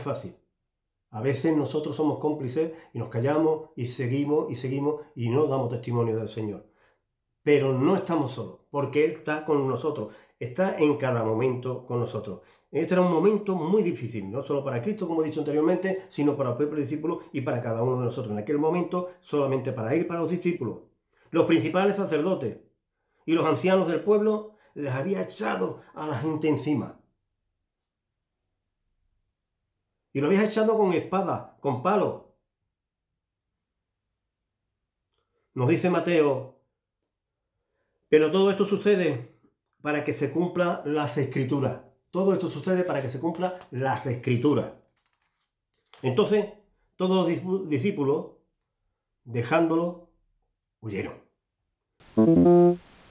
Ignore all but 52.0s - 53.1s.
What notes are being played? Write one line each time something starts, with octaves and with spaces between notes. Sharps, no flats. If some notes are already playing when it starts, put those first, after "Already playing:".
A2
E3
F2
F3